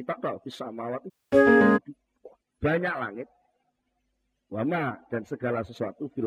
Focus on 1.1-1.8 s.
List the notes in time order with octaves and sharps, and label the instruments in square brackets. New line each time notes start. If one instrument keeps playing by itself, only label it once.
[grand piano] C#4 [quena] G#4
[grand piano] A#3
G#3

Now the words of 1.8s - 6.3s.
di banyak langit. Wama dan segala sesuatu fil